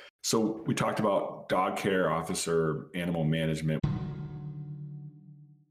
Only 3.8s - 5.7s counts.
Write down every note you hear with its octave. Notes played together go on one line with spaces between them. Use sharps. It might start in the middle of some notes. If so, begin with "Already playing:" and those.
D3 D#3 F#3